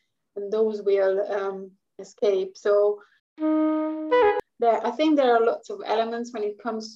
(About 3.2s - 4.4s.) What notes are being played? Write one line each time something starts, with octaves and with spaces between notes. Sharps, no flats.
D#4
B4
G#4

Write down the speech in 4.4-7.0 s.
there, I think there are lots of elements when it comes